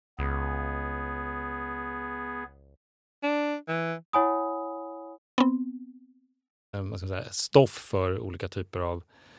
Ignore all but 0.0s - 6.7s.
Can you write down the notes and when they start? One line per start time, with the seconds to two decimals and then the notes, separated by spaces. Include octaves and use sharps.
0.19 C#2 B3 G#4
3.23 D4
3.68 E3
4.13 E4 C#5 F#5 G#5 B5 D#6
5.38 B3 C4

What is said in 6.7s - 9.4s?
ska säga, stoff för olika typer av